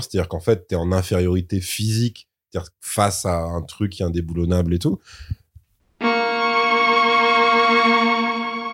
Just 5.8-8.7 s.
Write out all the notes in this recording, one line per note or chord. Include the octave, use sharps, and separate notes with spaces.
A#3 C#6